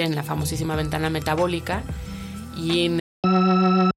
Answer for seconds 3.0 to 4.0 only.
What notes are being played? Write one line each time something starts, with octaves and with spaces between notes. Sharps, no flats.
F#3 E6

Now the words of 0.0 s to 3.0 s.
en la famosísima ventana metabólica y en